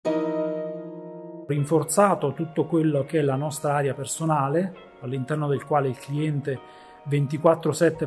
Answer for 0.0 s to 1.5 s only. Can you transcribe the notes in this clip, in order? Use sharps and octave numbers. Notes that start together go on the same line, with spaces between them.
E3 F3 D#4 E4 A#4 D#5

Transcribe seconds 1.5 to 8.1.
rinforzato tutto quello che è la nostra area personale, all'interno del quale il cliente 24/7